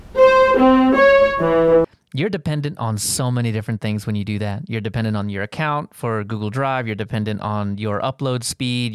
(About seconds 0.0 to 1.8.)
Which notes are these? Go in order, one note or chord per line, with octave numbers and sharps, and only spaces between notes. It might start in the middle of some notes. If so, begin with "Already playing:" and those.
C5
C4
C#5
E3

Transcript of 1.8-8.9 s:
You're dependent on so many different things when you do that. You're dependent on your account for Google Drive. You're dependent on your upload speed.